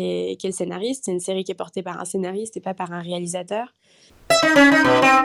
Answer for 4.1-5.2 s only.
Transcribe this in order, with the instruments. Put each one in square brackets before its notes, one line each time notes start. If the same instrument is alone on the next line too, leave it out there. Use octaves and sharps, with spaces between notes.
[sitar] E5
D#4
C#4
D#4
B2
C4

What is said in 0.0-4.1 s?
est, qui est le scénariste, c'est une série qui est portée par un scénariste et pas par un réalisateur.